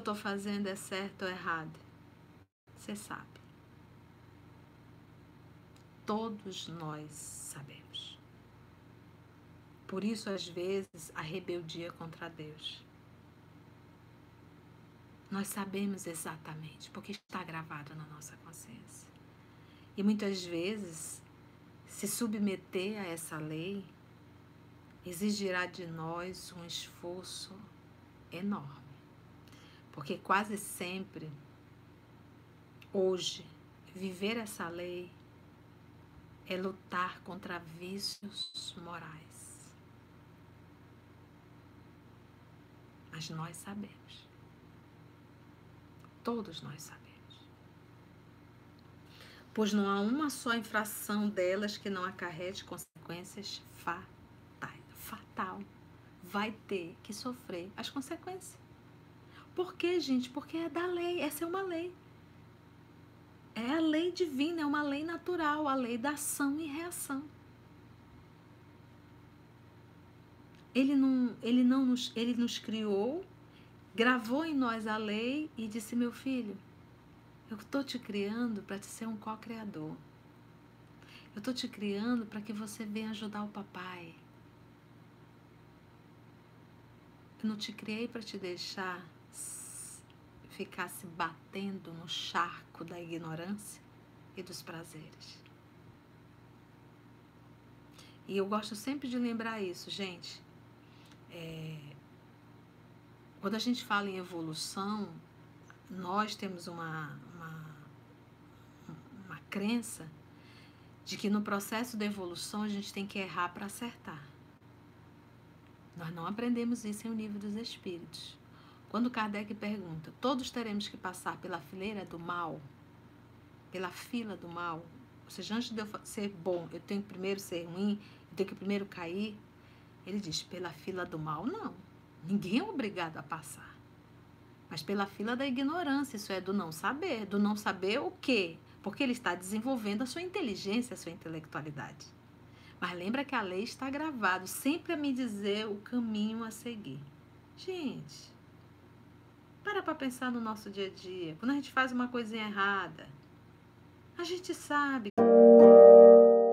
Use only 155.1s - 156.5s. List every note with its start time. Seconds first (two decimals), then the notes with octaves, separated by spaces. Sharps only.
155.18 G3 A#3 D#4
155.59 G3 A#3 D#4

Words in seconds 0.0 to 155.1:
estou fazendo é certo ou errado? Você sabe. Todos nós sabemos. Por isso, às vezes, a rebeldia contra Deus. Nós sabemos exatamente, porque está gravado na nossa consciência. E muitas vezes, se submeter a essa lei exigirá de nós um esforço enorme. Porque quase sempre, hoje, viver essa lei é lutar contra vícios morais. Mas nós sabemos. Todos nós sabemos pois não há uma só infração delas que não acarrete consequências fatais. Fatal. Vai ter que sofrer as consequências. Por quê, gente? Porque é da lei. Essa é uma lei. É a lei divina, é uma lei natural, a lei da ação e reação. Ele não, ele não nos, ele nos criou, gravou em nós a lei e disse: meu filho, eu estou te criando para te ser um co-criador. Eu estou te criando para que você venha ajudar o papai. Eu não te criei para te deixar ficar se batendo no charco da ignorância e dos prazeres. E eu gosto sempre de lembrar isso, gente. É, quando a gente fala em evolução, nós temos uma, crença de que no processo da evolução a gente tem que errar para acertar. Nós não aprendemos isso em o nível dos espíritos. Quando Kardec pergunta, todos teremos que passar pela fileira do mal, pela fila do mal, ou seja, antes de eu ser bom, eu tenho que primeiro ser ruim, eu tenho que primeiro cair. Ele diz, pela fila do mal, não. Ninguém é obrigado a passar. Mas pela fila da ignorância, isso é do não saber. Do não saber o quê? Porque ele está desenvolvendo a sua inteligência, a sua intelectualidade. Mas lembra que a lei está gravado sempre a me dizer o caminho a seguir. Gente, para para pensar no nosso dia a dia. Quando a gente faz uma coisinha errada, a gente sabe